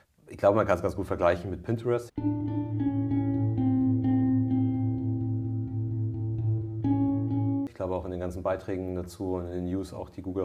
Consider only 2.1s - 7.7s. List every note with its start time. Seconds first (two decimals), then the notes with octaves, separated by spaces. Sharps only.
2.17 A2 D4
2.40 A2
2.48 D4
2.64 A2
2.80 C#4
2.88 A2
3.11 A2 C#4
3.34 A2
3.57 A2 C4
3.81 A2
4.04 A2 C4
4.27 A2
4.51 A2 C4
4.74 A2
4.98 A2
5.21 A2
5.44 A2
5.67 A2
5.91 A2
6.14 A2
6.38 A2
6.61 A2
6.84 A2 C#4
7.08 A2
7.30 A2 C#4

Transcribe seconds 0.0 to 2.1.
Ich glaube, man kann es ganz gut vergleichen mit Pinterest.